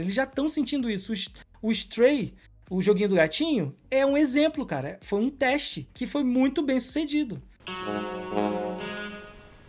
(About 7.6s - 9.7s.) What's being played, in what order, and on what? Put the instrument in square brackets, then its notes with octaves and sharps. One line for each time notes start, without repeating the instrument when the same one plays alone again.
[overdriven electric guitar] F#3
[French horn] G#2
G#2
[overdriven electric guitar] G#3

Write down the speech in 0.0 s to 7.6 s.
Eles já estão sentindo isso. O, Stray, o joguinho do gatinho, é um exemplo, cara. Foi um teste que foi muito bem sucedido.